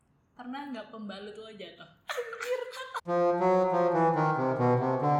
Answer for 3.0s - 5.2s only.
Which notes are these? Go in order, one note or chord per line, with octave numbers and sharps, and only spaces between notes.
F3
F#3
F3
E3
D#3
C3
B2
C3
D3